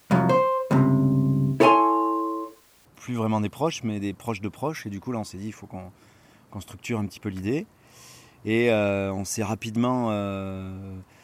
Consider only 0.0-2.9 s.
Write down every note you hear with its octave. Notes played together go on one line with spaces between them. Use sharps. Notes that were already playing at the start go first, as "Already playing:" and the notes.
C2 F2 F3 F#3
C5
C#2 G2 C3
E4 A4 C#5 F#5 G#5 C6